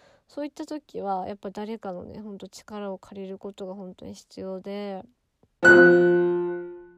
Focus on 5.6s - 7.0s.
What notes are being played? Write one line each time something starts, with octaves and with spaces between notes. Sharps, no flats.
F3 F#6